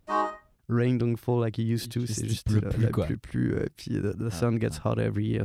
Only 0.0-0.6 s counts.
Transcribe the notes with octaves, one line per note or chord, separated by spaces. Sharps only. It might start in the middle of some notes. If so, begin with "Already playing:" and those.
G#3 D#4 F#4 D#5